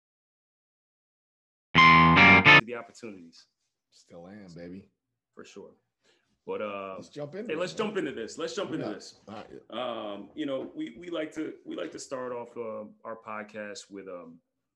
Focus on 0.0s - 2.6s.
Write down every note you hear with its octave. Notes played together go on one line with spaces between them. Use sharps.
E2 C6
F#2 G3 A#3
D3 F3 D#4 A4